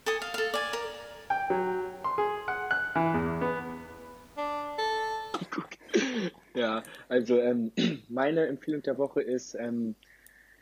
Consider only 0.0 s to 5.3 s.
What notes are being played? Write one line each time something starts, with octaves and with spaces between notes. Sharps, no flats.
A4 G#5 D#6
F5
A4 F5
D5 G#5
A#4
G5
F#3
C6
G#4
F#5
F#6
E3
E2
B3
D4
A4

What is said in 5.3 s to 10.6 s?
Ja, also ähm, meine Empfehlung der Woche ist, ähm,